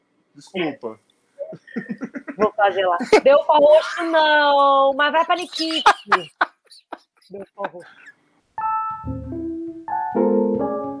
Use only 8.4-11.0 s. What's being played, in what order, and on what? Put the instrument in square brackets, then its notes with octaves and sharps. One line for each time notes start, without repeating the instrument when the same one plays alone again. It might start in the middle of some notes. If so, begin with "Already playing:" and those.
[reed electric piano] A5 E6
D#2 A2 C4
E4
F#5 G#5 A5
G#3 B3 F4 A4 A#4 C5
A3 C#4 G#4 D5 G#5